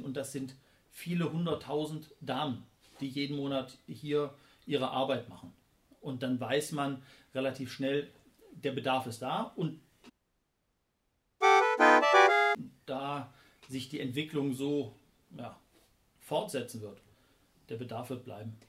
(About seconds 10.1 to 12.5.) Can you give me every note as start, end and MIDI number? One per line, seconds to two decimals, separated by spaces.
11.42 11.59 67
11.42 11.59 69
11.42 11.59 78
11.42 11.59 86
11.60 11.74 69
11.60 11.74 71
11.80 11.98 59
11.80 11.98 63
11.80 11.98 65
11.80 11.98 69
11.80 11.98 71
11.80 11.98 79
12.02 12.13 74
12.02 12.13 76
12.02 12.13 81
12.13 12.26 66
12.13 12.26 67
12.13 12.26 71
12.13 12.26 74
12.13 12.26 80
12.13 12.26 86
12.28 12.53 68
12.28 12.53 77